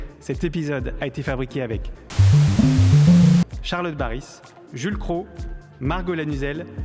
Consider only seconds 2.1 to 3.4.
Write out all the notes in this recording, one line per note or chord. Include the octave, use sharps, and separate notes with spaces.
G2
D3
G2
A3
D3 C4
G2
D3
G2 F3
D3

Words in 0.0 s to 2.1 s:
Cet épisode a été fabriqué avec